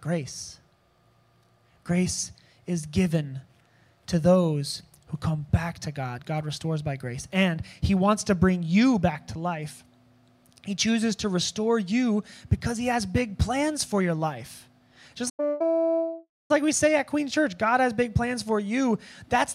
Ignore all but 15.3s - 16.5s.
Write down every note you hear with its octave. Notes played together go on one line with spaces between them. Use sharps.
D4
E4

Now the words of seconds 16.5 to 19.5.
like we say at Queen's Church, God has big plans for you. That's